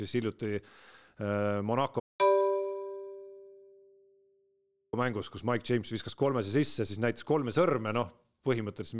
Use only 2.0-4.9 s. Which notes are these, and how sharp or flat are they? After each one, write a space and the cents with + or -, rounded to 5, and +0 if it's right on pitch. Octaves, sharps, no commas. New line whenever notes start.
G4 +0 D5 -5 B5 +0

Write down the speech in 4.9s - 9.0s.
mängus, kus Mike James viskas kolmese sisse, siis näitas kolme sõrme, noh põhimõtteliselt